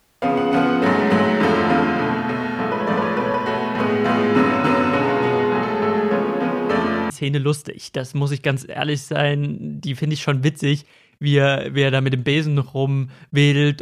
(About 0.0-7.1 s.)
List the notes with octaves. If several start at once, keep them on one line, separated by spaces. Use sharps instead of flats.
C#3 F3 B3 F5
F#5
C#3 F3 B3 F#5
G#2 F#3 A3
G#2 F#3 A3 F#5
F2 D3 F3 A3
F2 D3 F3 A3 F5
B2 A3
B2 A3
G#2 F3 A3
B4
C#5
G#2 F3 A3 D5
B4
C#5
B2 A3 B4 C#5
B4
B2 A3 F#4
A2 G#3 B3
A2 G#3 B3 F4
F#2 D3 F#3 B3
F#2 D3 F#3 B3
B2 G#3 B3 F#4
F4
B2 G#3 B3 F#4
G#2 F#3 A3 G#4
A4
G#4
G#2 F#3 A3 A4
G#4
C#3 F3 G#3 B3 C#5
C#3 F3 G#3 B3
F2 F3 A3 D5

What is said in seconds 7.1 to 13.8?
Szene lustig. Das muss ich ganz ehrlich sein. Die finde ich schon witzig, wie er, wie er da mit dem Besen rumwedelt